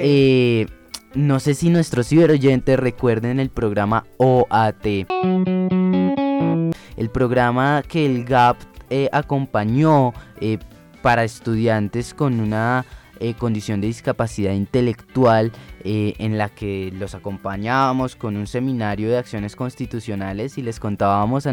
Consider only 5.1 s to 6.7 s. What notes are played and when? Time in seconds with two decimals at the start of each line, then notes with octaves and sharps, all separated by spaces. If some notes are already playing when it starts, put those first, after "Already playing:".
Already playing: F#4
5.23 F#3
5.47 F#3
5.71 F#3
5.93 C#4
6.17 C#4
6.40 E3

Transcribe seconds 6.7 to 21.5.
el programa que el GAP eh, acompañó eh, para estudiantes con una eh, condición de discapacidad intelectual en la que los acompañábamos con un seminario de acciones constitucionales y les contábamos a